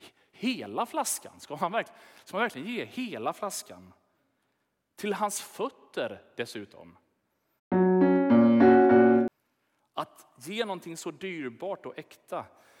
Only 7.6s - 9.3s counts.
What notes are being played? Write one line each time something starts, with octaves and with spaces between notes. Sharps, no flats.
F#3
C#4
A#2
C#4 F#4
A#2 F#4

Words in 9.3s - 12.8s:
Att ge någonting så dyrbart och äkta